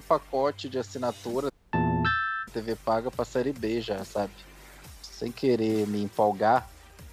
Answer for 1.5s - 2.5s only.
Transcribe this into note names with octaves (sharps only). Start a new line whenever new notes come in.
E2 A#2 A5
E6 G6 A6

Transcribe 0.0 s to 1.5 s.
pacote de assinatura